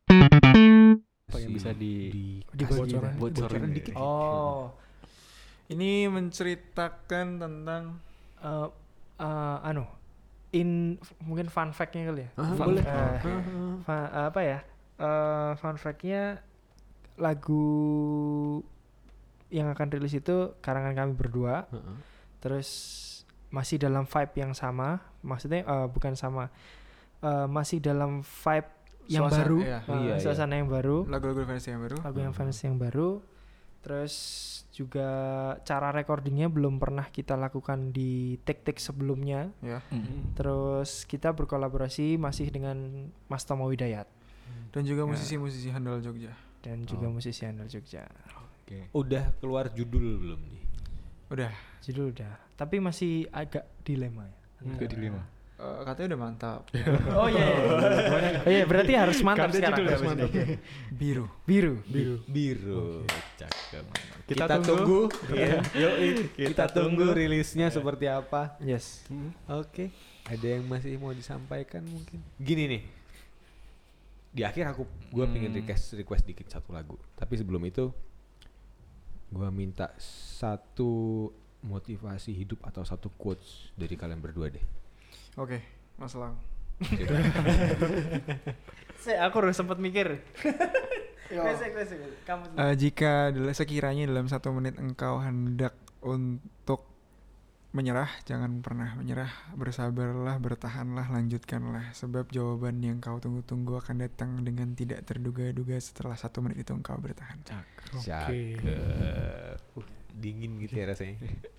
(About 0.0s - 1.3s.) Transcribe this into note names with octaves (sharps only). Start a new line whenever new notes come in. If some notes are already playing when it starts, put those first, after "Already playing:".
F#3
C#3
D3
C3
A3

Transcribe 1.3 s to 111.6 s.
apa yang bisa di- dikasih dibagi bocoran, bocoran Bocoran dikit. oh Ini menceritakan tentang eh, eh, anu in mungkin fun fact-nya kali ya Ah, Fun- boleh. eh, Ah, fa- apa ya eh, fun fact-nya lagu yang akan rilis itu karangan kami berdua Heeh. terus masih dalam vibe yang sama maksudnya eh, bukan sama eh, masih dalam vibe yang Suasana, baru iya. eh, Iya, iya. suasana yang baru lagu-lagu fans yang baru. lagu yang Hmm. fans yang baru terus juga cara recordingnya belum pernah kita lakukan di take-take sebelumnya Ya. Mm. terus kita berkolaborasi masih dengan Mas Tomo Widayat Dan Ya. juga musisi-musisi handal Jogja. dan juga Oh. musisi handal Jogja Oke. Udah keluar judul belum nih? Udah. judul udah tapi masih agak dilema ya Juga dilema. Eh, katanya udah mantap. oh iya iya. oh iya berarti harus mantap Ganti sekarang ya, harus mantap. Biru. biru Biru. Biru. Cakep. Kita Kita, tunggu. tunggu. ya. Yoi. Kita, Kita tunggu tunggu. rilisnya seperti apa. yes Oke. Ada yang masih mau disampaikan mungkin? Gini nih. Di akhir aku gua pengen Hmm. request request dikit satu lagu. Tapi sebelum itu gua minta satu motivasi hidup atau satu quotes dari kalian berdua deh. Oke, Mas Lang. saya aku harus sempat mikir Klasik, klasik. kamu. Eh, jika sekiranya dalam satu menit engkau hendak untuk menyerah, jangan pernah menyerah. Bersabarlah, bertahanlah, lanjutkanlah. Sebab jawaban yang kau tunggu-tunggu akan datang dengan tidak terduga-duga setelah satu menit itu engkau bertahan. Cakep. Uh, dingin gitu ya rasanya.